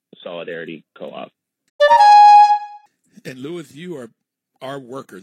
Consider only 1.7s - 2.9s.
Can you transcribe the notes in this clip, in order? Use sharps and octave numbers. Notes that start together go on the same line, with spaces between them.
D5
A#5
G#5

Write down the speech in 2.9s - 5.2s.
And Lewis, you are our workers.